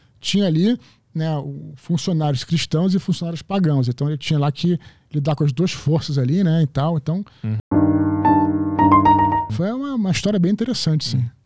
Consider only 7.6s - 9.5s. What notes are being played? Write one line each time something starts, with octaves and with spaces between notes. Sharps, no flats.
G2 D#3
G2 D#3 A5
G2 D#3 A#5
C6
A#5
A#5
A#5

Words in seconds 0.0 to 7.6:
tinha ali né, funcionários cristãos e funcionários pagãos. Então ele tinha lá que lidar com as duas forças ali, né, e tal. Então uhum.